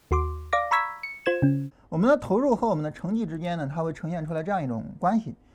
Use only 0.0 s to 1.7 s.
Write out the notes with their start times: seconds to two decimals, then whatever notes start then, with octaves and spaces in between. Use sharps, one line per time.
0.11 D#2 F#4 C6 D6
0.53 D5 F5 D6 A#6
0.71 A#5 B5 C#6 E6 G#6 B6
1.03 C#7
1.26 F4 C5 G#6 E7
1.42 C#3 C#4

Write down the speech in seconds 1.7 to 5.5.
我们的投入和我们的成绩之间呢，它会呈现出来这样一种关系。